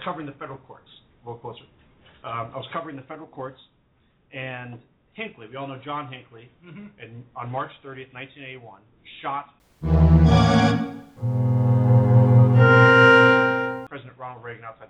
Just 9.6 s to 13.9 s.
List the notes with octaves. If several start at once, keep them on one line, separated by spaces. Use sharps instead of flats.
D#2 E3
A2 A#3 C#4 F#5 D6 G#6
G#2 B2
C4 A#4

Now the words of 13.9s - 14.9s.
President Ronald Reagan outside